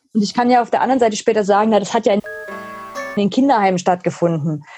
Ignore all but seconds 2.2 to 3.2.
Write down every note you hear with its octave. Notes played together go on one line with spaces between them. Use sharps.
A4 D#5 G#6
A2 G3 C#6
C4 C#5 D6 A6 C#7